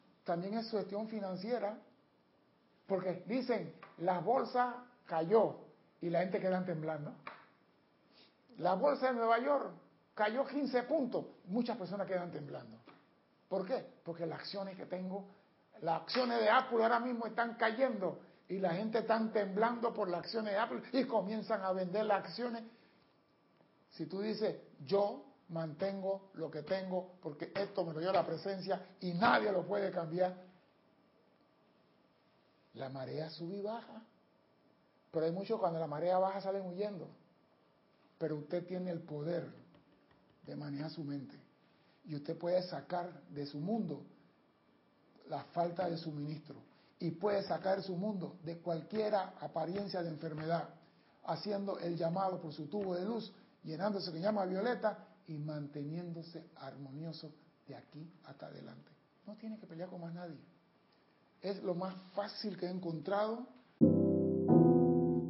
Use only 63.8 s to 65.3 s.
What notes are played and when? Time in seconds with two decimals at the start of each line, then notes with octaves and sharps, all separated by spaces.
63.81 G2 E3 G3 C4
64.48 E2 C3 F3 B3 E4